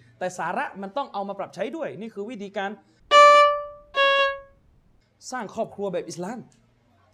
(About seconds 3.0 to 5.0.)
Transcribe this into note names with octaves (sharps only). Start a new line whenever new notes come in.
D5
C#5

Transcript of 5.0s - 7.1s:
สร้างครอบครัวแบบอิสลาม